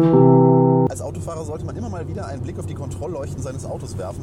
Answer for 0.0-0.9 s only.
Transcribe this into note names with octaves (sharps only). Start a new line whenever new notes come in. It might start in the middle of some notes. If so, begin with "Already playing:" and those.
Already playing: E3
C3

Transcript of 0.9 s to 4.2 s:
Als Autofahrer sollte man immer mal wieder einen Blick auf die Kontrollleuchten seines Autos werfen,